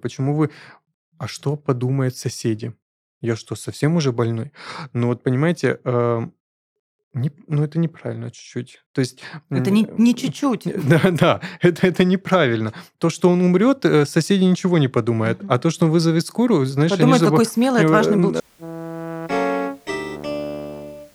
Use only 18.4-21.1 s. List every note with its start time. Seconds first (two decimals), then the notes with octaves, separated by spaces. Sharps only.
18.61 E3
19.29 F#3 A#3 C#4 A4
19.87 D2 D#4 G4 E5
20.24 D4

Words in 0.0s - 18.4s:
Почему вы... А что подумают соседи? Я что, совсем уже больной? Ну вот, понимаете, э, не- ну это неправильно чуть-чуть. То есть... Это не, не чуть-чуть. да, да, это, это неправильно. То, что он умрет, э, соседи ничего не подумают. А то, что он вызовет скорую, знаешь, они Подумай, забы- какой смелый, отважный был Э,